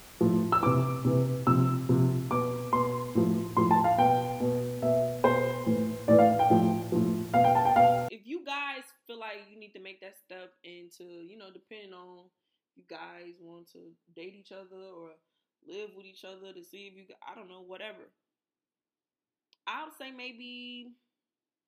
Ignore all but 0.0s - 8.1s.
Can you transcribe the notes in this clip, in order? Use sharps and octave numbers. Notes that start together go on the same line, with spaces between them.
A2 F3
E6
C3 E3 D6
C3 E3
C3 F3 E6
C3 F3
B2 D6
B2 C6
A2 F3
A2 F3 C6
A5
F5
B2 G5
B2
B2 E5
B2 C5
A2 E3
A2 E3 D5
F5
G5
A2 F3
A2 F3
B2 F5
G5
A5
G5
B2 F5